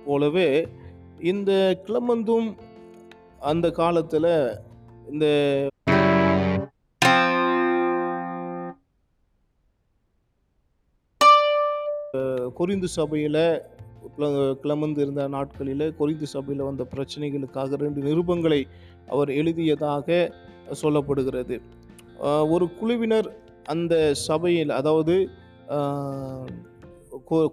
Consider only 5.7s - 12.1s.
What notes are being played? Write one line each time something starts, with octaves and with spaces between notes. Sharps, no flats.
F#2 C#3 G3 E4
F3 C4
D5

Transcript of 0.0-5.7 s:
போலவே இந்த கிளமந்தும் அந்த காலத்தில் இந்த